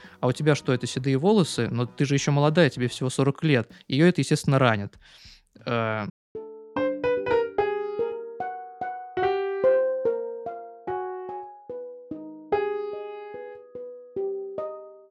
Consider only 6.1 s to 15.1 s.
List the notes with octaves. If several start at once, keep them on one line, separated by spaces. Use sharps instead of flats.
A4
D4 C5
B4
G4
B4
A#4
G4 G#4
A#4
F#5
F#5
F#4
G4 F#5
C5
A#4
F5
F#4 G#5
G#5
B4
D#4
G4 G#4
D#5
B4
B4
G4
D#5